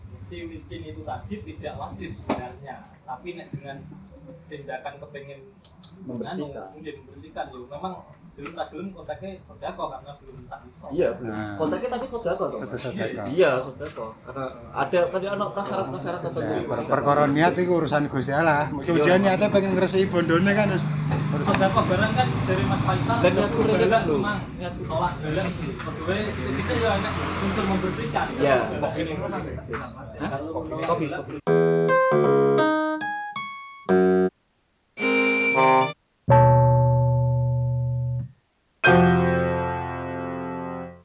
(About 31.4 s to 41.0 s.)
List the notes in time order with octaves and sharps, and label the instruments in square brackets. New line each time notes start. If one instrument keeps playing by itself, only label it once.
[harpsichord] E2
C5
D2
C#2
D#4
G#5
C#6
F#2
[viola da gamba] G#3 C4 A#4 [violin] D7
[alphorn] C3 [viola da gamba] D#3 D5
[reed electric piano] D#2 B2 C#5 A5
[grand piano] F2 C3 F3 F#4 G6 D#7